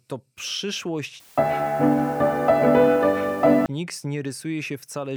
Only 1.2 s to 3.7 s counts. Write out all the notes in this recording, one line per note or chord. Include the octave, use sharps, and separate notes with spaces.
D2 E5
D3 B3 D4
D2 D5
E5
D3 B3 D4
B4
G2 D5
D3 B3 D4 E5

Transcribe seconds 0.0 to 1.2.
to przyszłość